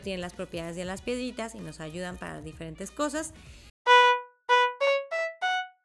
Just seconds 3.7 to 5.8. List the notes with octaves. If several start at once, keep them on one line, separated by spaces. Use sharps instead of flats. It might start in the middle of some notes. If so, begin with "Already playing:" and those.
B4
B4
C#5
E5
F#5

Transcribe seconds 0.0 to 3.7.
tienen las propiedades de las piedritas y nos ayudan para diferentes cosas.